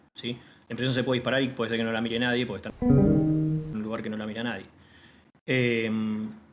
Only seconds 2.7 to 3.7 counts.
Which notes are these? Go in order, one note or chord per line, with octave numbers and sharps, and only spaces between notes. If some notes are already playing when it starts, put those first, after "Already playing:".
B3
C#3
G3
D#3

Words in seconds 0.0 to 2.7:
¿sí? La impresión se puede disparar y puede ser que no la mire nadie, puede estar